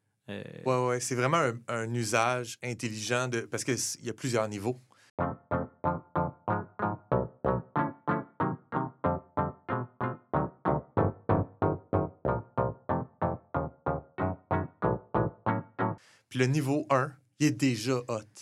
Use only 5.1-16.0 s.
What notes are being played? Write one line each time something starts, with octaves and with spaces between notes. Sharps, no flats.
F2 C#3 F3 A3 C4
F2 C#3 F3 A3 C4
F2 D3 F3
F2 D3 F3
G#2 F3 G#3
G#2 F3 G#3
C2 B2 F#3
C2 B2 F#3
D3 F3 A3 C#4 E4
D3 F3 A3 C#4 E4
C3 D#3 F#3 A#3
C3 D#3 F#3 A#3
F2 D3 G3 C4
F2 D3 G3 C4
B2 G#3 C4 F4
B2 G#3 C4 F4
D2 C3 D#3 F#3
D2 C3 D#3 F#3
G#1 F#2 C#3 E3 A3
G#1 F#2 C#3 E3 A3
G1 F#2 D#3
G1 F#2 D#3
C2 A#2 F3
C2 A#2 F3
F2 C3 E3 A3
F2 C3 E3 A3
D#2 C#3 F3
D#2 C#3 F3
F#2 D#3 G#3 C#4 F#4
F#2 D#3 G#3 C#4 F#4
B1 A2 E3 G#3
B1 A2 E3 G#3
A2 F#3 A#3 C#4 F#4
A2 F#3 A#3 C#4 F#4